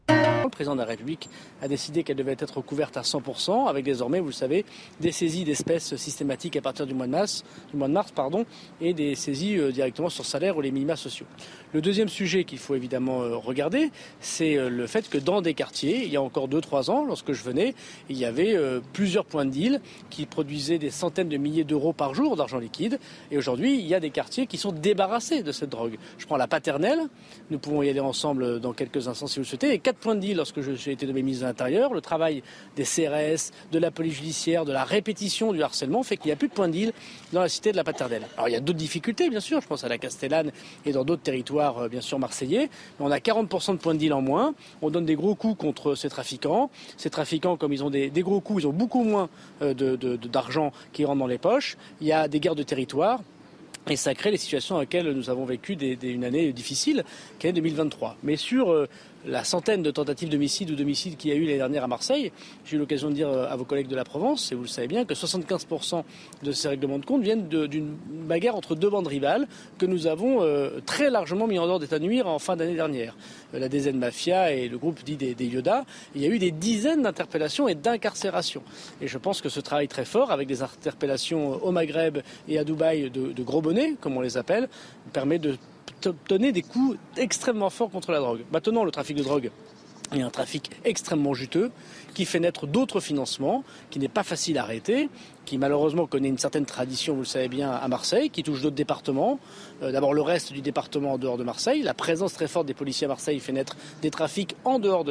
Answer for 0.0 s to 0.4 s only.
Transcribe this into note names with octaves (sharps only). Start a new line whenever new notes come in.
A#2 D#4
A#2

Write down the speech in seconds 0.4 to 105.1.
Le président de la République a décidé qu'elle devait être recouverte à 100%, avec désormais, vous le savez, des saisies d'espèces systématiques à partir du mois de mars, du mois de mars pardon, et des saisies euh, directement sur salaire ou les minima sociaux. Le deuxième sujet qu'il faut évidemment euh, regarder, c'est le fait que dans des quartiers, il y a encore 2-3 ans, lorsque je venais, il y avait plusieurs points de deal qui produisaient des centaines de milliers d'euros par jour d'argent liquide. Et aujourd'hui, il y a des quartiers qui sont débarrassés de cette drogue. Je prends la paternelle. Nous pouvons y aller ensemble dans quelques instants si vous le souhaitez. Et quatre points de deal lorsque j'ai été mes ministre de l'Intérieur. Le travail des CRS, de la police judiciaire, de la répétition du harcèlement fait qu'il n'y a plus de points de deal dans la cité de la paternelle. Alors il y a d'autres difficultés, bien sûr. Je pense à la Castellane et dans d'autres territoires, euh, bien sûr, marseillais. Mais on a 40% de points de deal en moins. On donne des gros coups contre ces trafiquants. Ces trafiquants, comme ils ont des, gros coups, ils ont beaucoup moins euh, d'argent qui rentre dans les poches. Il y a des guerres de territoire. Et ça crée les situations dans lesquelles nous avons vécu une année difficile, qui est 2023. Mais sur euh, la centaine de tentatives d'homicide ou d'homicide qu'il y a eu l'année dernière à Marseille, j'ai eu l'occasion de dire euh, à vos collègues de la Provence, et vous le savez bien, que 75% de ces règlements de compte viennent d'une bagarre entre deux bandes rivales que nous avons euh, très largement mis en ordre d'état nuire en fin d'année dernière. Euh, la DZ Mafia et le groupe dit des, Yoda, il y a eu des dizaines d'interpellations et d'incarcérations. Et je pense que ce travail très fort, avec des interpellations au Maghreb et à Dubaï de gros bonnets, comme on les appelle, permet de donner des coups extrêmement forts contre la drogue. Maintenant, le trafic de drogue est un trafic extrêmement juteux qui fait naître d'autres financements, qui n'est pas facile à arrêter, qui malheureusement connaît une certaine tradition, vous le savez bien, à Marseille, qui touche d'autres départements. Euh, d'abord le reste du département en dehors de Marseille. La présence très forte des policiers à Marseille fait naître des trafics en dehors de